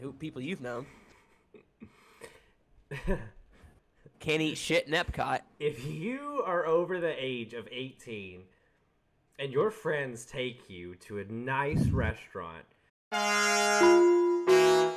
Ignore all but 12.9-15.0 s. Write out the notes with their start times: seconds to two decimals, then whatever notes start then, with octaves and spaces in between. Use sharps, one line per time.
13.13 G#3 F5
13.81 F4 B5
14.48 E3 A#3 F#4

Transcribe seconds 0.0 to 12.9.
people you've known. Can't eat shit in Epcot. If you are over the age of 18 and your friends take you to a nice restaurant